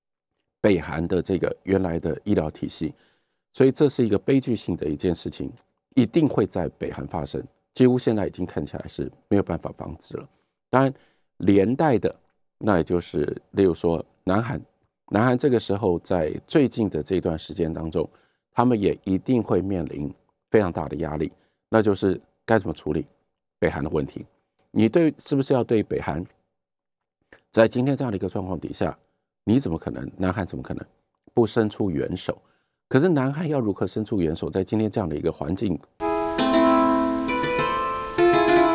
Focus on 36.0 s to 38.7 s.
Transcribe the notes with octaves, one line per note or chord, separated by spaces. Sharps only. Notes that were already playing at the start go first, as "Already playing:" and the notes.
Already playing: E4 G#4
A3 C4
C4 E4
B4 D5
B4 D5
A4 C5
F4 A4
E4 G#4
D4 F4
E4